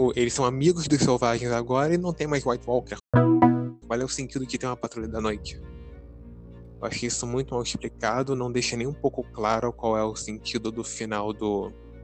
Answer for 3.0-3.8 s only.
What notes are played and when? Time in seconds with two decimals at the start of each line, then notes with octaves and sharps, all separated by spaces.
3.14 B2 B3 E4
3.42 B2 B3 E4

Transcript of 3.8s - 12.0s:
Qual é o sentido de ter uma Patrulha da Noite? Eu achei isso muito mal explicado, não deixa nem um pouco claro qual é o sentido do final do,